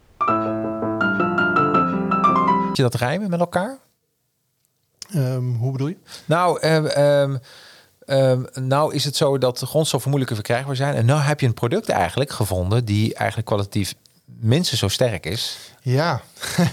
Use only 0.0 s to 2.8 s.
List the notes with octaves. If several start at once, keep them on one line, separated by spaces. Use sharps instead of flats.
D6
A2 E6
A2
A2
A2
G2 F6
F3 E6
G2 F6
D3 E6
F2 E6
G3
G3 E6
D6
F2
C6
G3 B5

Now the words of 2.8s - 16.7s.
je dat rijmen met elkaar? Ehm, hoe bedoel je? Nou, ehm, ehm, nou is het zo dat de grondstoffen moeilijker verkrijgbaar zijn. En nou heb je een product eigenlijk gevonden die eigenlijk kwalitatief minstens zo sterk is. Ja,